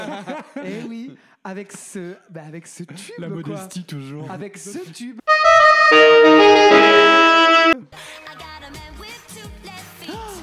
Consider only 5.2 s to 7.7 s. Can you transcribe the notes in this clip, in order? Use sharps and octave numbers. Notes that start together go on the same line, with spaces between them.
D#5
E5
D#5
D#4 A#4
D#4
G#4
G#4
G#3 C#4 E4